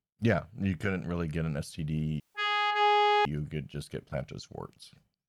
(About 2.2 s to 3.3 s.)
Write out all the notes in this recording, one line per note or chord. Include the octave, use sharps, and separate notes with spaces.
G#4
G#4